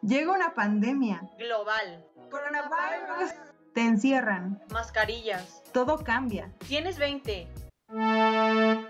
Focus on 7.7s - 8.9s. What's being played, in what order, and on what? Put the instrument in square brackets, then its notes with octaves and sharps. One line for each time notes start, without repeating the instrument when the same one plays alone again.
[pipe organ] A3 A4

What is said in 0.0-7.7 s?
Llega una pandemia, Global, coronavirus, te encierran, mascarillas. todo cambia, Tienes 20,